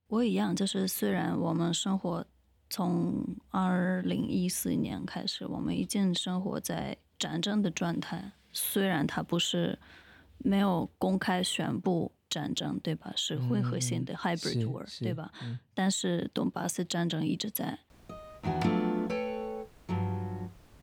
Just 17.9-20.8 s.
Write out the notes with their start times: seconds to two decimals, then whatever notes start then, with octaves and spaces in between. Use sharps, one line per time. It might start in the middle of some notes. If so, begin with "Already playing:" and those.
18.09 D#5
18.43 E2 D#3 D4 F#4 G#5
18.64 F3 F#3 A3 B3 D4 F4
19.10 A4 B4 C#5 G5 G#5
19.89 G2 F3 F#3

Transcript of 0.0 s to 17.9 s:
我一样，就是虽然我们生活从二零一四年开始，我们已经生活在战争的状态。虽然它不是没有公开宣布战争，对吧？是混合性的 hybrid war，对吧？嗯、但是东巴斯战争一直在。